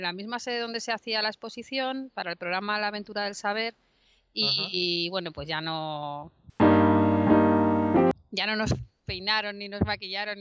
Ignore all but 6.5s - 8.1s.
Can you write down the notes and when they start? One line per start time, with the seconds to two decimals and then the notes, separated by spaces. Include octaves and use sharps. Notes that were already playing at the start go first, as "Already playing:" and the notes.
6.60 G2 G3 A#3 D#4
7.27 G2 G3 A#3 D#4
7.94 F3 C4 G4